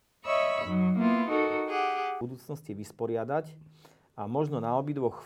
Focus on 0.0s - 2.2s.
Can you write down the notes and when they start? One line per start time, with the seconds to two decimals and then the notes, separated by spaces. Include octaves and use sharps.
0.24 C#5 D#5 E5 B5 C#6 E6
0.65 F#2 F#3 D#4
0.97 A#3 B3 E4 F4
1.29 D#4 F#4 A4 A#4
1.68 G4 G#4 F#5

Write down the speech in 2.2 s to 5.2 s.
budúcnosti vysporiadať a možno na obidvoch